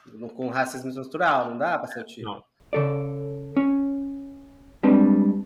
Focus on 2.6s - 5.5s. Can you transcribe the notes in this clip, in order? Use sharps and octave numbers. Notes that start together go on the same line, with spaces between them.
C#3 A4 D5
C#4
G3 G#3 C4 D4 B4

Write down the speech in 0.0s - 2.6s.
Com racismo estrutural, não dá pra ser o tio. Não.